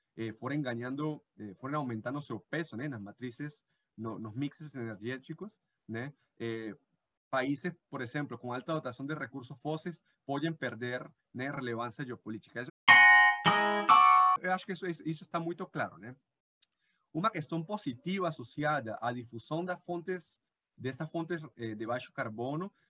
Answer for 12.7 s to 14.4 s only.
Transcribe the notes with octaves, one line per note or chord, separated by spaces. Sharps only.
F#5 G#5 A#5 C6
G#3 E4 A#5 D#6
F#5 A5 C#6 D6 E6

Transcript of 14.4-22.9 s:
Eu acho que isso, isso está muito claro? Uma questão positiva associada à difusão das fontes, dessas fontes de baixo carbono,